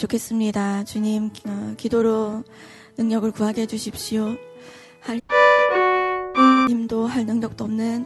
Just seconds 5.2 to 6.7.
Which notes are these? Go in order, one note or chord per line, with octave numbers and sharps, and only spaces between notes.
B4 D5
F#4
C4 D6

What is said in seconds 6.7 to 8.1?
힘도 할 능력도 없는